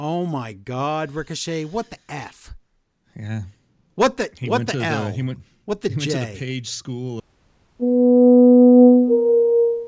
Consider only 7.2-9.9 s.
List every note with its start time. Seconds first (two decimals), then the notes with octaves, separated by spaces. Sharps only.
7.82 B3
9.09 A#4